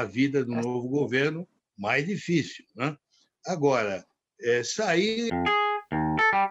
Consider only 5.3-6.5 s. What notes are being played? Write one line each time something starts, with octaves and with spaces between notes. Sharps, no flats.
F2
G#4
D#2
A4
G3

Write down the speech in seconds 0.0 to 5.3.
a vida do novo governo mais difícil, né. Agora, é, sair